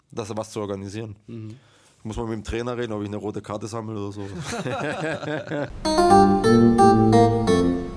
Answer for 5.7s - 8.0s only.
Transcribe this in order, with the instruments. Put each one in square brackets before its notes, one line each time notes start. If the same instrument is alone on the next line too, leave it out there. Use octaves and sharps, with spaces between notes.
[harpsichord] D#4
F4
[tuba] G2 [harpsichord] G4
[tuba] A#2 [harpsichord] A4
[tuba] A2 [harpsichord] G4
[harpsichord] A#3
[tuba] F2 [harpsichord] A3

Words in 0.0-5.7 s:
das was zu organisieren. Mhm. Muss man mit dem Trainer reden, ob ich eine rote Karte sammle oder so.